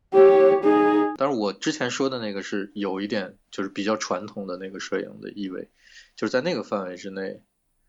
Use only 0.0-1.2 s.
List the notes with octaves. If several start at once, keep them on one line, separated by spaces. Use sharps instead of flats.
G4 C#5
D#4 G#4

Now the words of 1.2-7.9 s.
但是我之前说的那个是有一点就是比较传统的那个摄影的意味，就是在那个范围之内，